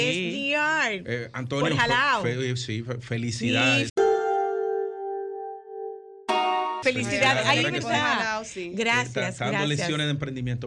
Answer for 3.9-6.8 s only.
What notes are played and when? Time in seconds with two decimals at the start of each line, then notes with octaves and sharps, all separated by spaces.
3.97 G4 A4 F5 G5
6.29 D#4 F#4 A#4 A#5